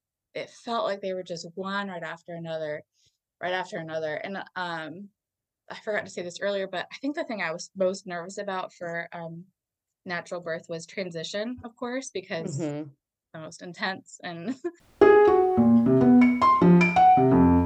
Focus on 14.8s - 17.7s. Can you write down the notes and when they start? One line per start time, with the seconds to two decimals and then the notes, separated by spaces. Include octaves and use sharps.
15.01 G#4
15.27 F#4
15.57 A#2
15.86 C3
16.01 B3
16.21 C#7
16.42 C6
16.61 F3
16.81 D7
16.96 F#5
17.17 C3
17.31 F2